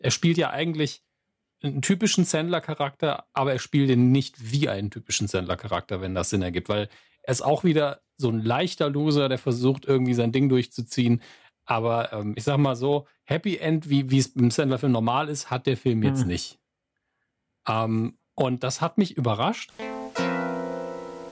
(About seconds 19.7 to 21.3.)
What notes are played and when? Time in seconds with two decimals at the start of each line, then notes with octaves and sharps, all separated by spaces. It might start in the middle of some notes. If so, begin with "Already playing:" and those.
19.79 A3 C4
20.15 F3 C4 C#4 A#4 B4 E5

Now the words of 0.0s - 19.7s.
Er spielt ja eigentlich einen typischen Sandler-Charakter, aber er spielt ihn nicht wie einen typischen Sandler-Charakter, wenn das Sinn ergibt, weil er ist auch wieder so ein leichter Loser, der versucht irgendwie sein Ding durchzuziehen. Aber ähm, ich sag mal so, Happy End, wie wie es im Sandler-Film normal ist, hat der Film jetzt Mhm. nicht. Ähm, und das hat mich überrascht.